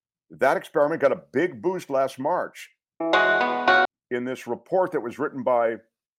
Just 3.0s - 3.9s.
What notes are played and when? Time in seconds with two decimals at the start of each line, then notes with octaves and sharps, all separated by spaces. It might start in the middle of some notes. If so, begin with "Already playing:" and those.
Already playing: E3
3.13 G#3 F#4
3.41 B3
3.68 C#3 F#4